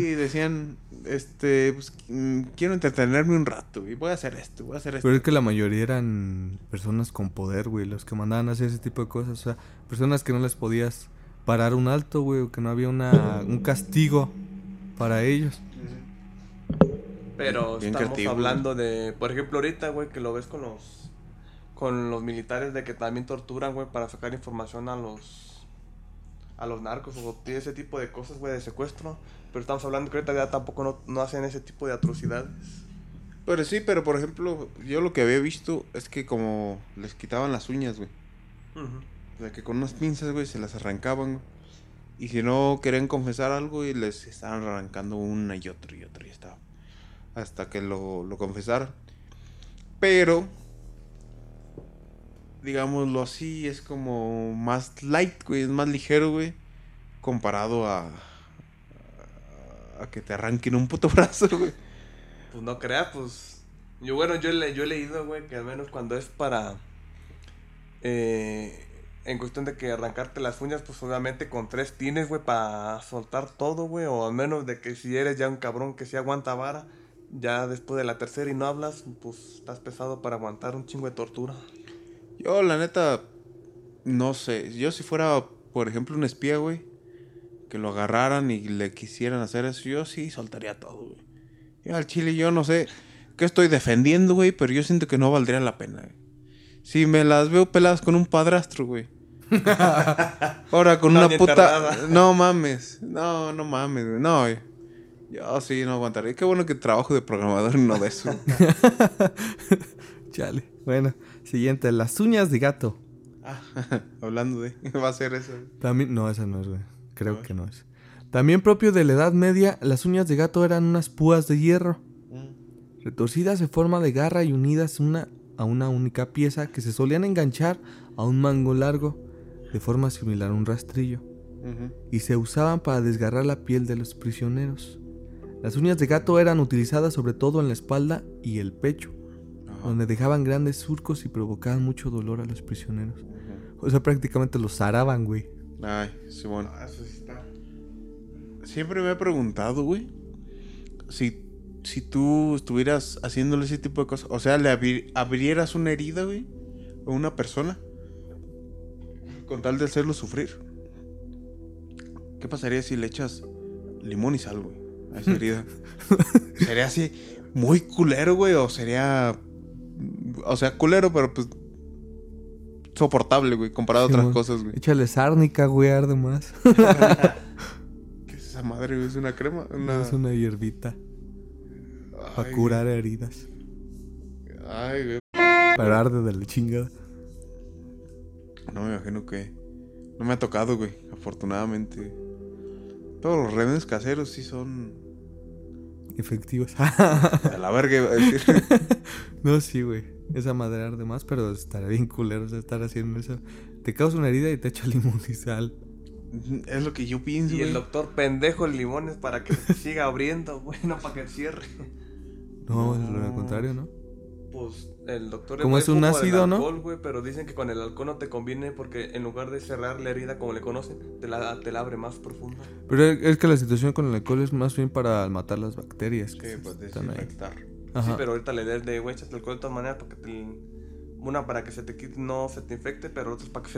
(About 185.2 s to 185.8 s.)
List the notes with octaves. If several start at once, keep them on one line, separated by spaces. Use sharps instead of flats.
F4